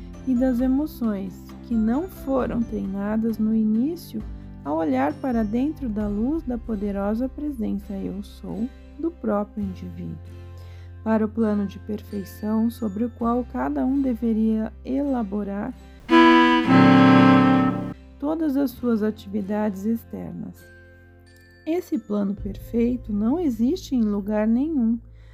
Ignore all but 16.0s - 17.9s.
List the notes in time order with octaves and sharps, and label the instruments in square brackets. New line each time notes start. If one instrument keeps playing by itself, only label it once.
[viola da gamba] B3 [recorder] E4
[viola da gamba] A#2 D3 F#3 [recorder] C4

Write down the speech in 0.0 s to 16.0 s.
e das emoções, que não foram treinadas no início a olhar para dentro da luz da poderosa presença Eu Sou do próprio indivíduo, para o plano de perfeição sobre o qual cada um deveria elaborar